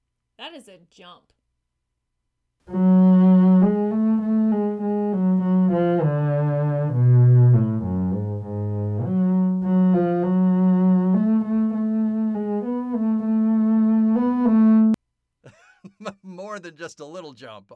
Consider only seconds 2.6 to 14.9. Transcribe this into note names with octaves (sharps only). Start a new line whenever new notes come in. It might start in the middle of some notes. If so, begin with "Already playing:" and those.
F#3
G#3
A3
A3
G#3
G#3
F#3
F#3
F3
D3
B2
A2
F#2
G#2
G#2
F#3
F#3
F3
F#3
A3
A3
A3
G#3
B3
A3
A3
B3
A3